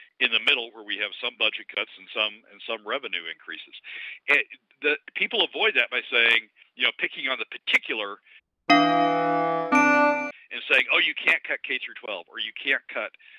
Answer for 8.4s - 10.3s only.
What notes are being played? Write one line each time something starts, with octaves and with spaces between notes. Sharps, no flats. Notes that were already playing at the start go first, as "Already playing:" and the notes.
E3 D4 F5
C4 D4 D7